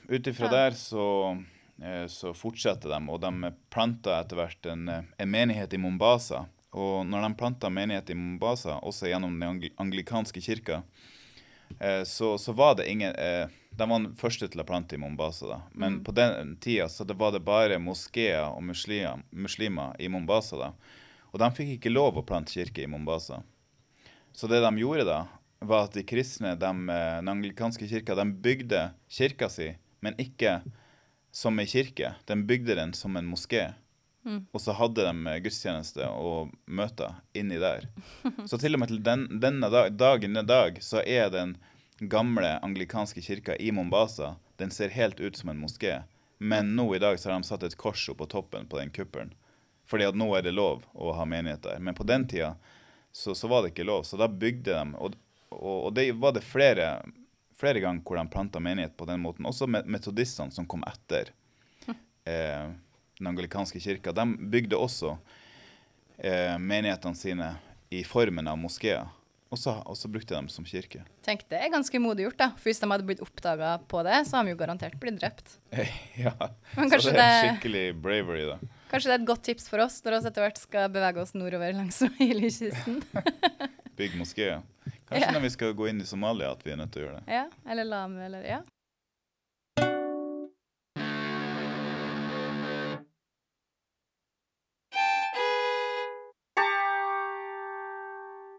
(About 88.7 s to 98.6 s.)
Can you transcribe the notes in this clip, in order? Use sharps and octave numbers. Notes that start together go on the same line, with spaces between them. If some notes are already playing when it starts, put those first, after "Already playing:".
D4 F#4
D3 A3
G5 A5
G#4 B4
G4 A5 A#5 C#6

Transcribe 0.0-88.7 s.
Ut ifra ja. der så, eh, så, fortsetter de, og de planta etter hvert en, eh, en, menighet i Mombasa. Og når de planta menighet i Mombasa, også gjennom den anglikanske kirka, eh, så, så, var det ingen De var den første til å plante i Mombasa, da. Men mm. på den tida så det var det bare moskeer og muslimer, muslimer i Mombasa, da. Og de fikk ikke lov å plante kirke i Mombasa. Så det de gjorde da, var at de kristne, de, eh, den anglikanske kirka, de bygde kirka si, men ikke som ei kirke. De bygde den som en moské. Mm. Og så hadde de eh, gudstjeneste og møter inni der. Så til og med til den, denne dag, dagen i dag så er den gamle anglikanske kirka i Mombasa den ser helt ut som en moské. Men nå i dag så har de satt et kors opp på toppen på den kuppelen. Fordi at nå er det lov å ha menighet der. Men på den tida så, så var det ikke lov. Så da bygde de og og, og det var det flere, flere ganger hvor de planta menighet på den måten. Også metodistene som kom etter eh, den angelikanske kirka. De bygde også eh, menighetene sine i formen av moskeer. Og så, og så, brukte de dem som kirke. Tenk Det er ganske modig gjort. da. For Hvis de hadde blitt oppdaga på det, så har de jo garantert blitt drept. ja, så det er skikkelig bravery, da. Kanskje det er et godt tips for oss når vi etter hvert skal bevege oss nordover langs Swahili-kysten. Bygg moskeer. Kanskje ja. når vi skal gå inn i Somalia at vi er nødt til å gjøre det. Ja, eller Lame, eller ja.